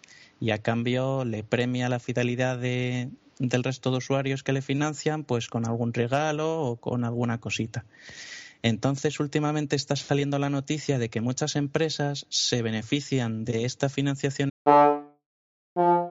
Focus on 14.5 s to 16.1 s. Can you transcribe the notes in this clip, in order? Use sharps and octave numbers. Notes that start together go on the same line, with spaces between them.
D3
F3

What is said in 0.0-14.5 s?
Y a cambio le premia la fidelidad de, del resto de usuarios que le financian, pues con algún regalo o con alguna cosita. Entonces, últimamente está saliendo la noticia de que muchas empresas se benefician de esta financiación